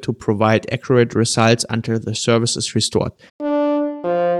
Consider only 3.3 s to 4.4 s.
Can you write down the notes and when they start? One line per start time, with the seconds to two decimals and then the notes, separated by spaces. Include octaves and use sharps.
3.41 D4
4.04 F3